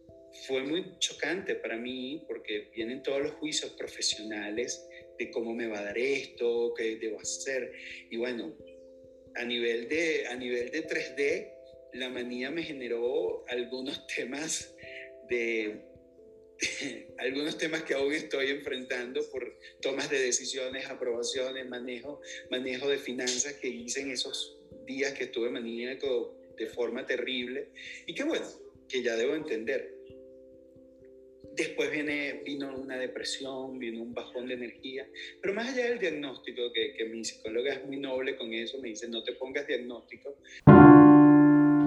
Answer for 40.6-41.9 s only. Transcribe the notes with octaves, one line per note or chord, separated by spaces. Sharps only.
D3 F4 F#4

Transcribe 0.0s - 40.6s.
fue muy chocante para mí porque vienen todos los juicios profesionales de cómo me va a dar esto, qué debo hacer. Y bueno, a nivel de, a nivel de 3D, la manía me generó algunos temas de algunos temas que aún estoy enfrentando por tomas de decisiones, aprobaciones, manejo, manejo de finanzas que hice en esos días que estuve maníaco de forma terrible y que bueno, que ya debo entender. Después viene, vino una depresión, vino un bajón de energía, pero más allá del diagnóstico, que, que mi psicóloga es muy noble con eso, me dice, no te pongas diagnóstico,